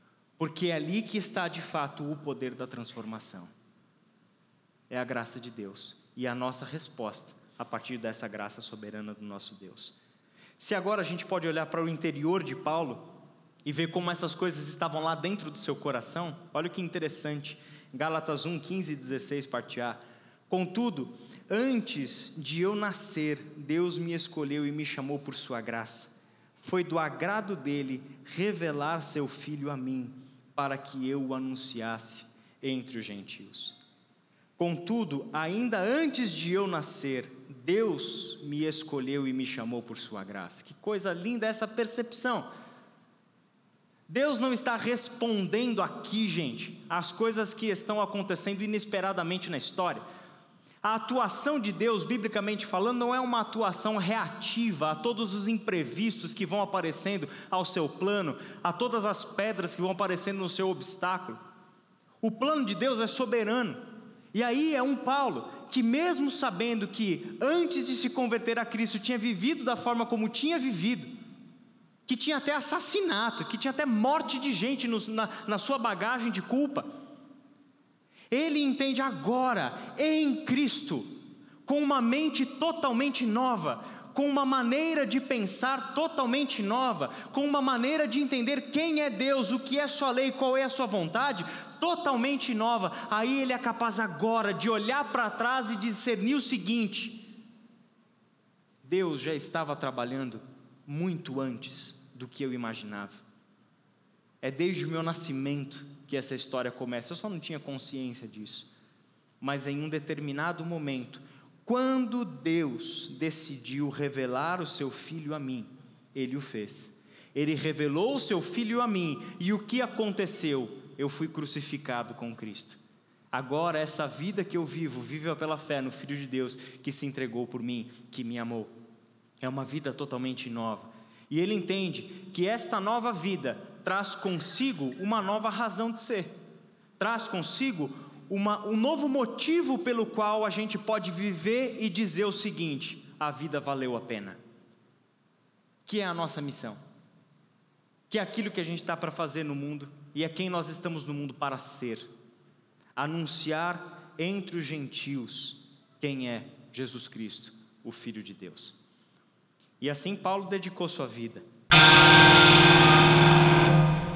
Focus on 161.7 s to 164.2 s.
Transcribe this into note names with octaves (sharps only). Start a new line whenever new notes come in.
D#3 F3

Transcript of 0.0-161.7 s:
Porque é ali que está de fato o poder da transformação. É a graça de Deus e a nossa resposta a partir dessa graça soberana do nosso Deus. Se agora a gente pode olhar para o interior de Paulo e ver como essas coisas estavam lá dentro do seu coração, olha que interessante. Gálatas 1, 15 e 16, parte A. Contudo, antes de eu nascer, Deus me escolheu e me chamou por sua graça. Foi do agrado dele revelar seu filho a mim, para que eu o anunciasse entre os gentios. Contudo, ainda antes de eu nascer, Deus me escolheu e me chamou por sua graça. Que coisa linda essa percepção. Deus não está respondendo aqui, gente, às coisas que estão acontecendo inesperadamente na história. A atuação de Deus, biblicamente falando, não é uma atuação reativa a todos os imprevistos que vão aparecendo ao seu plano, a todas as pedras que vão aparecendo no seu obstáculo. O plano de Deus é soberano. E aí é um Paulo que, mesmo sabendo que antes de se converter a Cristo tinha vivido da forma como tinha vivido, que tinha até assassinato, que tinha até morte de gente no, na, na sua bagagem de culpa, ele entende agora, em Cristo, com uma mente totalmente nova, com uma maneira de pensar totalmente nova, com uma maneira de entender quem é Deus, o que é Sua lei, qual é a Sua vontade, totalmente nova. Aí ele é capaz agora de olhar para trás e discernir o seguinte: Deus já estava trabalhando muito antes do que eu imaginava. É desde o meu nascimento que essa história começa. Eu só não tinha consciência disso. Mas em um determinado momento, quando Deus decidiu revelar o seu filho a mim, ele o fez. Ele revelou o seu filho a mim, e o que aconteceu? Eu fui crucificado com Cristo. Agora, essa vida que eu vivo, viva pela fé no Filho de Deus que se entregou por mim, que me amou. É uma vida totalmente nova. E ele entende que esta nova vida traz consigo uma nova razão de ser, traz consigo uma, um novo motivo pelo qual a gente pode viver e dizer o seguinte: a vida valeu a pena. Que é a nossa missão, que é aquilo que a gente está para fazer no mundo e é quem nós estamos no mundo para ser anunciar entre os gentios quem é Jesus Cristo, o Filho de Deus. E assim Paulo dedicou sua vida.